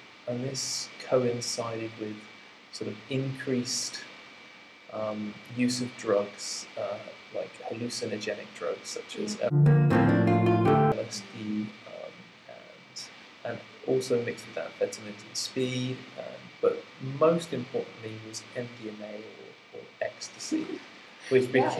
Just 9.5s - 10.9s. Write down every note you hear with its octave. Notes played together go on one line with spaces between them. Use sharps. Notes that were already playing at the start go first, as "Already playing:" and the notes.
Already playing: D3 F3
A#3
A2 F3 A#3 C4
D4
F4
F4
D3 A3 G4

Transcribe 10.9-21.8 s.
LSD, and, and also mixed with amphetamines and speed, um, but most importantly was MDMA or, or ecstasy, which Yeah, became.